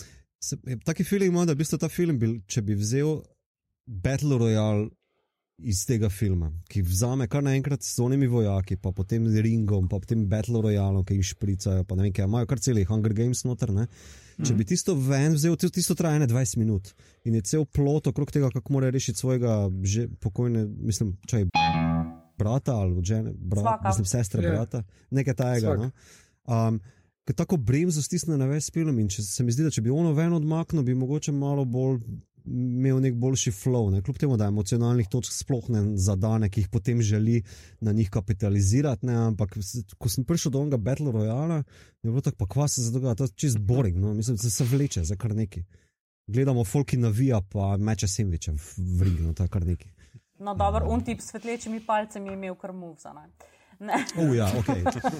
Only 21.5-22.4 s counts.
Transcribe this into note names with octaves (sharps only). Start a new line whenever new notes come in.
E2 G#5
E2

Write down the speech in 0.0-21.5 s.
da taki film ima, da bi ta film bil, če bi vzel Battle Royale iz tega filma, ki vzame kar naenkrat s onimi vojaki, pa potem z ringom, pa potem Battle Royale, ki jih špricajo, pa ne vem, kaj imajo kar celih Hunger Games noter. Ne? Če bi mhm. tisto ven vzel, tisto traja 20 minut in je cel plot okrog tega, kako mora rešiti svojega že pokojne, mislim, če je